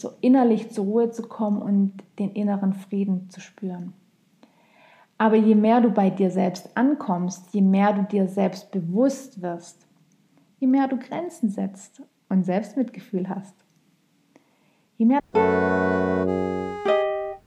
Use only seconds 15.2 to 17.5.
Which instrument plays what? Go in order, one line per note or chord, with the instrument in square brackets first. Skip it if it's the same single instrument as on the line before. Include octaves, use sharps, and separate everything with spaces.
[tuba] F#2 [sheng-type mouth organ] A3 F#4 B4 [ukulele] A4
[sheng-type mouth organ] G#4
[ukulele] G4 D#5